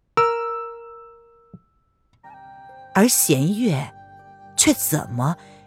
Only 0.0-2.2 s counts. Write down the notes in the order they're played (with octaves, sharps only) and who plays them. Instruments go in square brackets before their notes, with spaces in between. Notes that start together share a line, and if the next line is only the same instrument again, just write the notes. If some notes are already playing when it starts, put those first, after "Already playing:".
[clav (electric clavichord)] A#4 [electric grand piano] E6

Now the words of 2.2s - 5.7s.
而弦月，却怎么